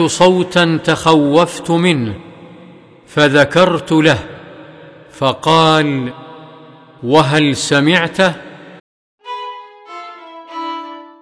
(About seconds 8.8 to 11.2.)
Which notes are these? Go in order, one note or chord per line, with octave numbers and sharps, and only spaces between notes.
G#4 B4 G#5
F4 A4 F5
E4 E5
D4 E4 D5